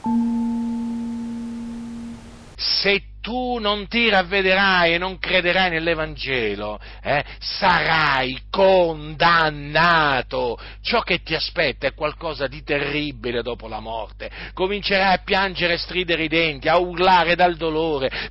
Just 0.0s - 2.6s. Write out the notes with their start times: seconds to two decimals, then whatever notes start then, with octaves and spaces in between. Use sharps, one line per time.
0.04 A#3 A5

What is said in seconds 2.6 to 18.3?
se tu non ti ravvederai e non crederai nell'Evangelo, eh, sarai condannato. Ciò che ti aspetta è qualcosa di terribile dopo la morte. Comincerai a piangere e stridere i denti, a urlare dal dolore,